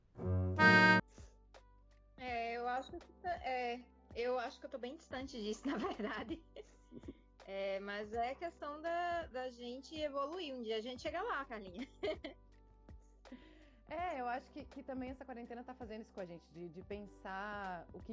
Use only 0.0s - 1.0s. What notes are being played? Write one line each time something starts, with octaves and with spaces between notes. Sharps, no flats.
F#2
A2 F#3 A#3 D#4 G6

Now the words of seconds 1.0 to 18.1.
É, eu acho que é, eu acho que eu tô bem distante disso, na verdade. É, mas é questão da, da gente evoluir. Um dia a gente chega lá, Carlinha. É, eu acho que, que também essa quarentena tá fazendo isso com a gente, de, de pensar o que